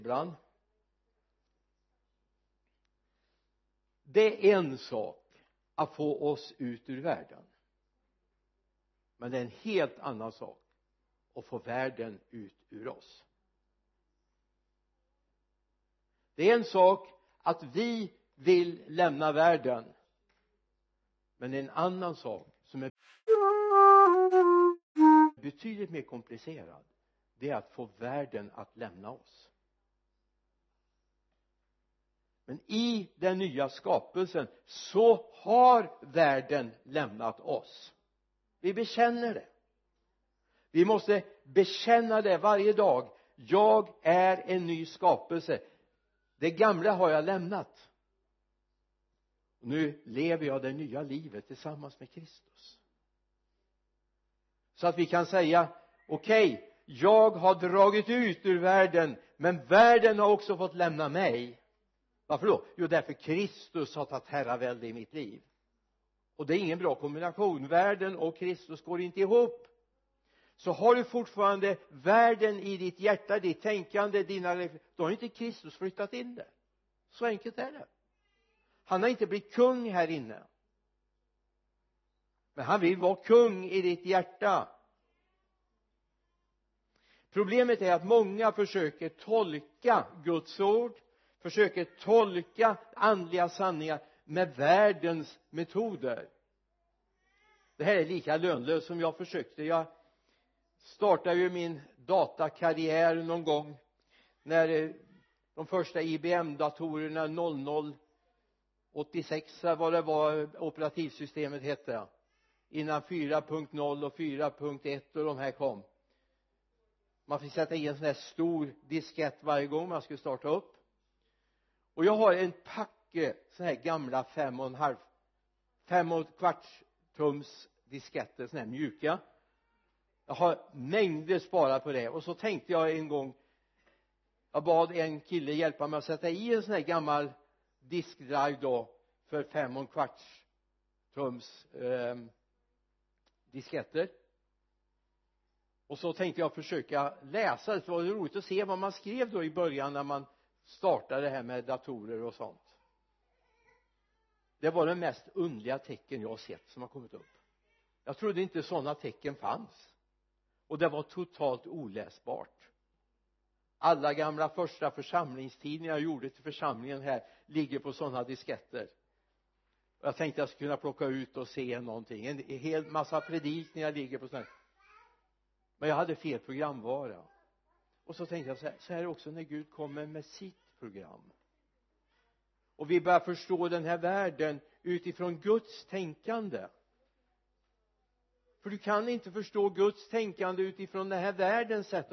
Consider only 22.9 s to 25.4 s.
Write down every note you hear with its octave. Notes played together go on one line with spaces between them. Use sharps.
A4
G#4
G4
G#4
G4
F4
F#4
F#4
F4
D#4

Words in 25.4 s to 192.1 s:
betydligt mer komplicerad. Det är att få världen att lämna oss. Men i den nya skapelsen så har världen lämnat oss. Vi bekänner det. Vi måste bekänna det varje dag. Jag är en ny skapelse. Det gamla har jag lämnat och nu lever jag det nya livet tillsammans med Kristus. Så att vi kan säga okej okay, jag har dragit ut ur världen men världen har också fått lämna mig. Varför då? Jo därför Kristus har tagit herravälde i mitt liv. Och det är ingen bra kombination. Världen och Kristus går inte ihop. Så har du fortfarande världen i ditt hjärta, ditt tänkande, dina då har inte Kristus flyttat in där. Så enkelt är det han har inte blivit kung här inne. Men han vill vara kung i ditt hjärta. Problemet är att många försöker tolka Guds ord försöker tolka andliga sanningar med världens metoder. Det här är lika lönlöst som jag försökte. Jag startade ju min datakarriär någon gång när eh, de första IBM-datorerna 0086 vad det var operativsystemet hette innan 4.0 och 4.1 och de här kom. Man fick sätta i en sån här stor diskett varje gång man skulle starta upp. Och jag har en packe sån här gamla fem och en halv fem och ett kvarts tums disketter sån här mjuka. Jag har mängder sparat på det. Och så tänkte jag en gång jag bad en kille hjälpa mig att sätta i en sån här gammal diskdrive då för fem och en kvarts tums eh, disketter. Och så tänkte jag försöka läsa det var roligt att se vad man skrev då i början när man startade det här med datorer och sånt. Det var det mest underliga tecken jag har sett som har kommit upp. Jag trodde inte sådana tecken fanns. Och det var totalt oläsbart alla gamla första församlingstidningar jag gjorde till församlingen här ligger på sådana disketter. Jag tänkte jag skulle kunna plocka ut och se någonting. En hel massa predikningar ligger på sådana men jag hade fel programvara. Och så tänkte jag så här, så här är det också när Gud kommer med sitt program. Och vi börjar förstå den här världen utifrån Guds tänkande. För du kan inte förstå Guds tänkande utifrån den här världens sätt